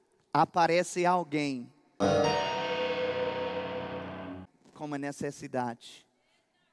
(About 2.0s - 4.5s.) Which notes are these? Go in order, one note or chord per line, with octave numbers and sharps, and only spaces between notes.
G2 D3 D#3 B4
F#2 A3 D#4 A#5